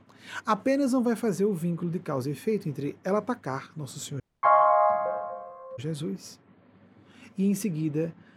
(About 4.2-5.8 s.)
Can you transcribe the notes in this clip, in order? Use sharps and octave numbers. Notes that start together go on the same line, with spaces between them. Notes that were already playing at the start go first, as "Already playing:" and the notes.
D#5 F5 G#5 C6 C#6
C5